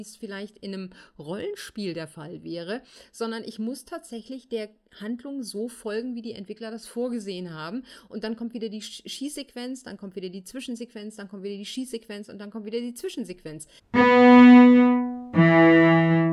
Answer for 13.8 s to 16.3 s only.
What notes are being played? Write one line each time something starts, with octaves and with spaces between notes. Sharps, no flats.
B3
E3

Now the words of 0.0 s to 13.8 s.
es vielleicht in einem Rollenspiel der Fall wäre, sondern ich muss tatsächlich der Handlung so folgen, wie die Entwickler das vorgesehen haben. Und dann kommt wieder die Schießsequenz, dann kommt wieder die Zwischensequenz, dann kommt wieder die Schießsequenz und dann kommt wieder die Zwischensequenz.